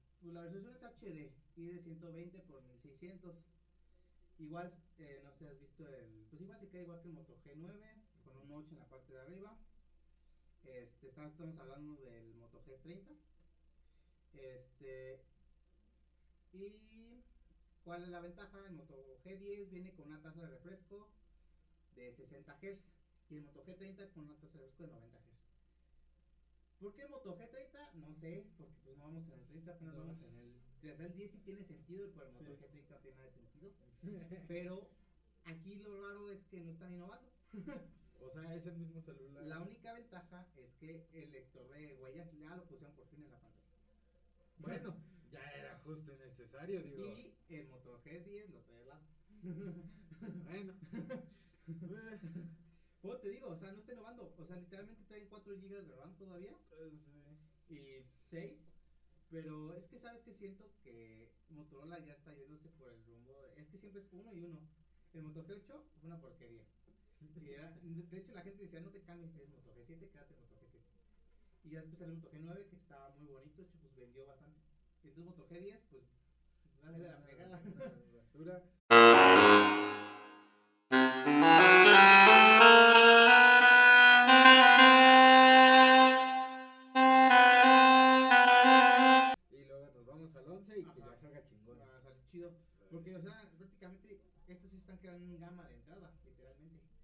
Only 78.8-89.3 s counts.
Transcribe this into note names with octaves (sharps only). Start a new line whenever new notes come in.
A#2
F#2
G#2
C3
D3
E3
F#3
G#3
G3
A3
A#3
A#3
B3
B3
C4
C4
B3
C4
C4
B3
C4
B3
B3
C4
B3
C4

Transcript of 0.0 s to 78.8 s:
pues la resolución es HD y de 120 por 1600. Igual, eh, no sé has visto el, pues igual se queda igual que el Moto G9 con un 8 en la parte de arriba. Este, estamos, estamos hablando del Moto G30. Este, y ¿cuál es la ventaja? El Moto G10 viene con una tasa de refresco de 60 Hz y el Moto G30 con una tasa de refresco de 90 Hz. ¿Por qué Moto G30? No sé, porque pues no vamos en el 30, apenas No. vamos en el... O sea, el 10 sí tiene sentido, pero el Moto Sí. G30 no tiene nada de sentido. Pero aquí lo raro es que no están innovando. o sea, es el mismo celular. La única ventaja es que el lector de huellas ya lo pusieron por fin en la pantalla. Bueno, ya era justo y necesario, digo. Y el Moto G10 lo trae al lado. Bueno. Pues te digo, o sea, no está innovando. O sea, literalmente traen 4 GB de RAM todavía Pues, sí. y 6. Pero es que sabes que siento que Motorola ya está yéndose por el rumbo. de- es que siempre es uno y uno. El Moto G8 fue una porquería. Era- de hecho, la gente decía: no te cambies de Moto G7, quédate en Moto G7. Y ya después salió Moto G9 que estaba muy bonito, de hecho, pues vendió bastante. Y entonces Moto G10, pues, vale la Una- fregada. una basura.